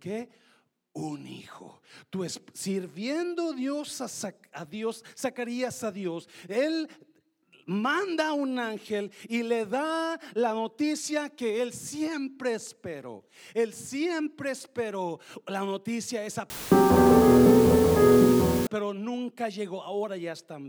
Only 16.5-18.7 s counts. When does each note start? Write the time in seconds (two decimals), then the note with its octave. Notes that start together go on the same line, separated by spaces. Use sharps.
16.71 F#3 G4
16.90 E2
16.96 G4
17.09 E2 A4
17.21 G#4
17.28 B2
17.46 F#3 A4
17.65 E2
17.71 A4
17.84 E2
17.96 G#4
18.02 B2
18.21 F#3
18.40 E2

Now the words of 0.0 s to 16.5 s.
que un hijo. Tú sirviendo Dios a, a Dios, Zacarías a Dios, él manda un ángel y le da la noticia que él siempre esperó. Él siempre esperó la noticia esa,